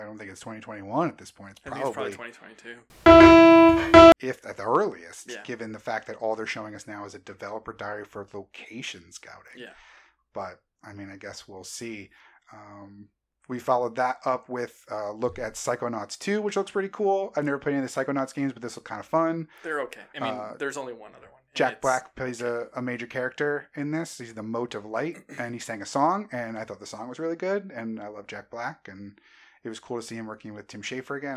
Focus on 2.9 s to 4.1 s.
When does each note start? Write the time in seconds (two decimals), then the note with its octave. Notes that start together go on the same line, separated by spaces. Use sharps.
3.06 E4
3.20 E4
3.94 E4